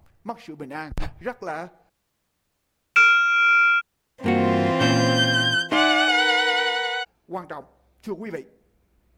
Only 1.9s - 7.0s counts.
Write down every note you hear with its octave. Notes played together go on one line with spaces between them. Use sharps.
F6 D7 E7
G2 E3 A#3 C4 F4 F#4
A#2 C#4 C5 G6
D#4 D5 E5 F#5 G#5 C6
A#4 B4